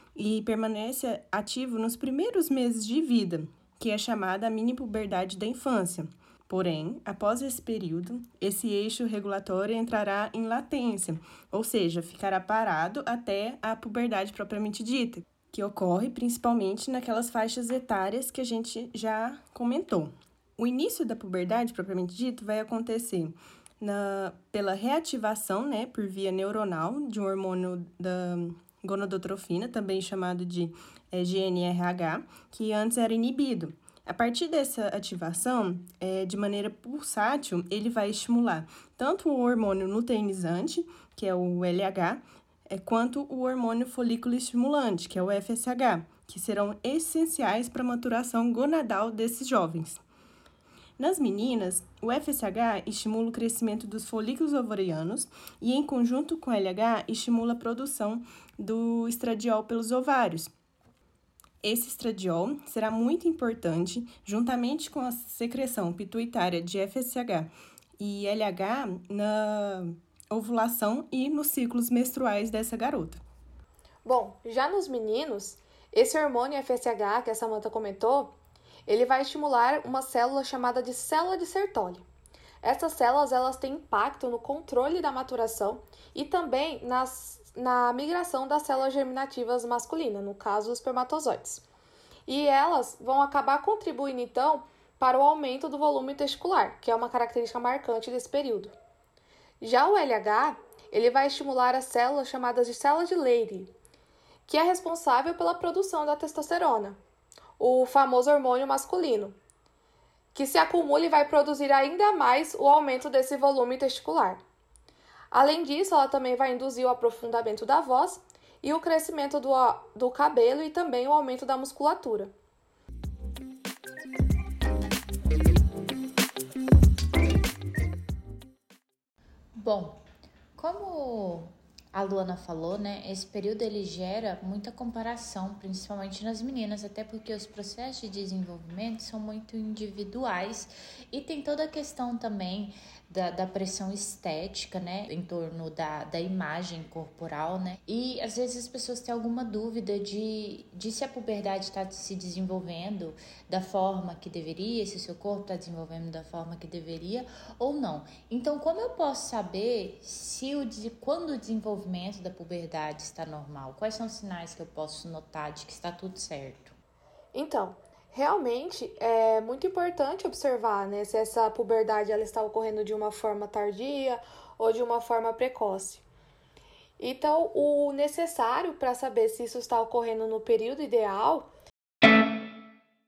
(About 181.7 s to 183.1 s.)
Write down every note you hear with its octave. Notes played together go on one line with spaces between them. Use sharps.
A3 C#4 A4 E5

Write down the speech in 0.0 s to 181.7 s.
e permanece ativo nos primeiros meses de vida, que é chamada a mini puberdade da infância. Porém, após esse período, esse eixo regulatório entrará em latência, ou seja, ficará parado até a puberdade propriamente dita, que ocorre principalmente naquelas faixas etárias que a gente já comentou. O início da puberdade propriamente dito vai acontecer na, pela reativação, né, por via neuronal, de um hormônio da gonadotrofina, também chamado de é, GNRH, que antes era inibido. A partir dessa ativação, é, de maneira pulsátil, ele vai estimular tanto o hormônio luteinizante, que é o LH, é, quanto o hormônio folículo estimulante, que é o FSH, que serão essenciais para a maturação gonadal desses jovens. Nas meninas, o FSH estimula o crescimento dos folículos ovarianos e, em conjunto com o LH, estimula a produção do estradiol pelos ovários. Esse estradiol será muito importante, juntamente com a secreção pituitária de FSH e LH, na ovulação e nos ciclos menstruais dessa garota. Bom, já nos meninos, esse hormônio FSH que a Samantha comentou, ele vai estimular uma célula chamada de célula de Sertoli. Essas células elas têm impacto no controle da maturação e também nas, na migração das células germinativas masculinas, no caso os espermatozoides. E elas vão acabar contribuindo então para o aumento do volume testicular, que é uma característica marcante desse período. Já o LH, ele vai estimular as células chamadas de células de Leydig, que é responsável pela produção da testosterona, o famoso hormônio masculino, que se acumula e vai produzir ainda mais o aumento desse volume testicular. Além disso, ela também vai induzir o aprofundamento da voz e o crescimento do, do cabelo e também o aumento da musculatura. Bom, como a Luana falou, né? Esse período ele gera muita comparação, principalmente nas meninas, até porque os processos de desenvolvimento são muito individuais e tem toda a questão também da, da pressão estética, né, em torno da, da imagem corporal, né, e às vezes as pessoas têm alguma dúvida de, de se a puberdade está se desenvolvendo da forma que deveria, se o seu corpo está desenvolvendo da forma que deveria ou não. Então, como eu posso saber se o quando o desenvolvimento da puberdade está normal? Quais são os sinais que eu posso notar de que está tudo certo? Então, realmente é muito importante observar né, se essa puberdade ela está ocorrendo de uma forma tardia ou de uma forma precoce. Então, o necessário para saber se isso está ocorrendo no período ideal